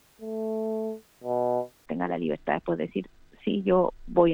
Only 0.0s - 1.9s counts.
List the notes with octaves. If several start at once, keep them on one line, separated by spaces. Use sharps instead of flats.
A3
B2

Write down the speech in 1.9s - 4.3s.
tenga la libertad después de decir, sí, yo voy